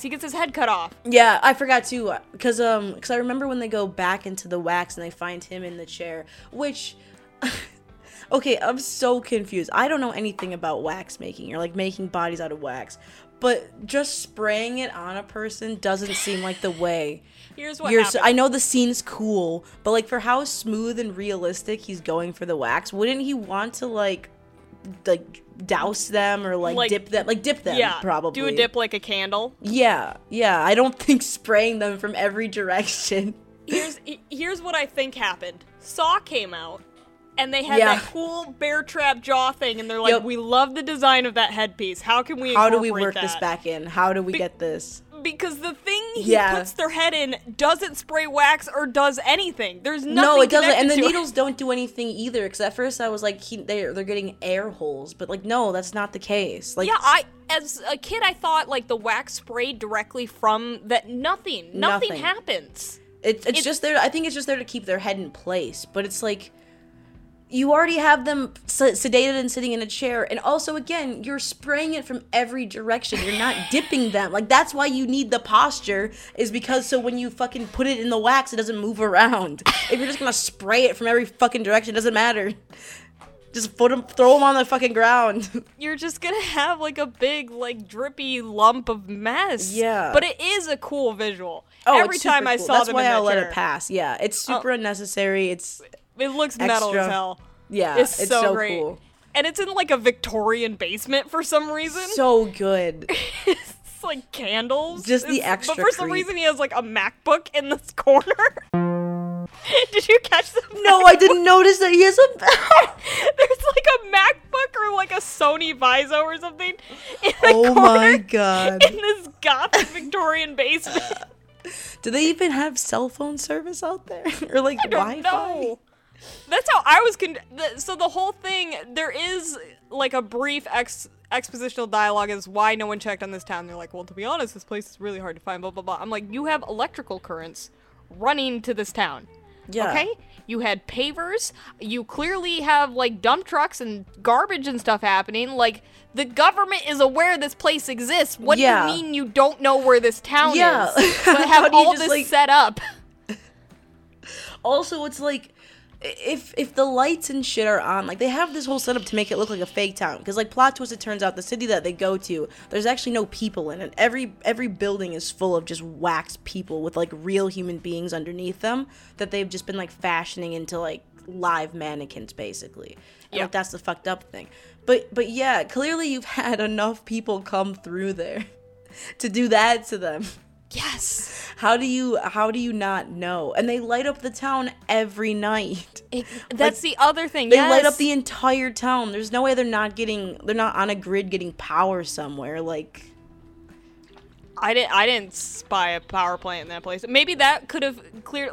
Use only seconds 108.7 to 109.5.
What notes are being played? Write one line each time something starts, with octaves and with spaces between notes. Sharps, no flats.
F3